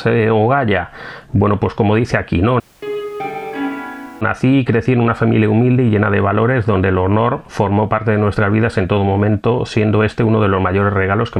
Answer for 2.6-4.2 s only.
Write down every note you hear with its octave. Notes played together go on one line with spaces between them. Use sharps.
G#4
G3 A4 G5
B3 C#4 E4